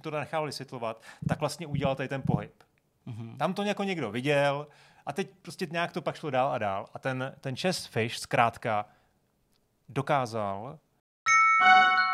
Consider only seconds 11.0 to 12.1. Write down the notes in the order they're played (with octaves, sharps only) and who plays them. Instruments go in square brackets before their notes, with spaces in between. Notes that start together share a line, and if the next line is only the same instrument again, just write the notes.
[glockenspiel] E6 A#6 C#7
[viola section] F#5 [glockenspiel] C#6
[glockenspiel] F#6